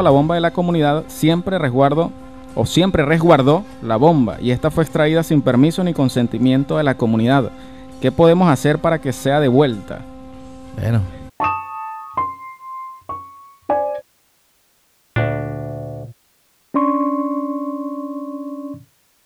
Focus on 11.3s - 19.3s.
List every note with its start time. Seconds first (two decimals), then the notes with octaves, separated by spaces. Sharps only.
11.40 A5 C#6 D#6 E7
12.17 C6
13.09 C#6
13.69 C5 D5 G#5
15.16 D2 A#2 D4
16.74 C#4 D4 D5 C6 C#6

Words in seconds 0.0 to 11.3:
a la bomba de la comunidad, siempre resguardo o siempre resguardó la bomba y esta fue extraída sin permiso ni consentimiento de la comunidad. ¿Qué podemos hacer para que sea devuelta? Bueno,